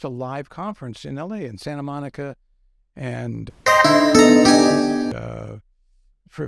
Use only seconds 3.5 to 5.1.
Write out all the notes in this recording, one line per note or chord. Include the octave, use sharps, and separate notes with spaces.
C5 D#5 G5 A#5 C6
D3 D#4 E4
B3 A4 A#5
D4 G4 G#5